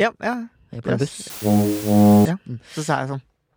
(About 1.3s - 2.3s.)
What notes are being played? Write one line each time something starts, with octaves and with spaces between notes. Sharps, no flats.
G#2
G#2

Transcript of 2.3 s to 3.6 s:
ja. Mm. Så sa jeg sånn